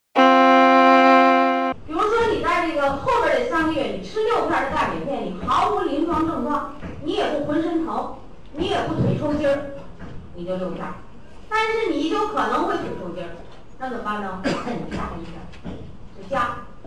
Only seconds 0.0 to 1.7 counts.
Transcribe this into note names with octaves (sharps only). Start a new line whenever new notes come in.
C4 F4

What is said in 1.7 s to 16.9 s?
比如说你在这个后边这三个月，你吃六片的钙镁片，你毫无临床症状，你也不浑身疼。你也不腿抽筋儿，你就六片，但是你就可能会腿抽筋儿，那怎么办呢？那你加一片，就加。